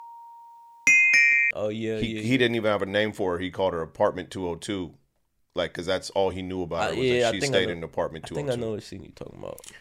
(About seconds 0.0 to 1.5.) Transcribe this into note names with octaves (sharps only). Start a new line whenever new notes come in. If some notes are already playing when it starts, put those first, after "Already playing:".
Already playing: A#5
C7 D#7
A#6 D7
C7